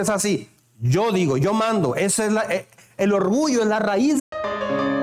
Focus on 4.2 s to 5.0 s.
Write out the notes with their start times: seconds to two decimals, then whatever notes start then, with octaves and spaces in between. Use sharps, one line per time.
4.32 D#5
4.44 G#3 D5
4.61 C#5
4.69 C#3
4.79 D5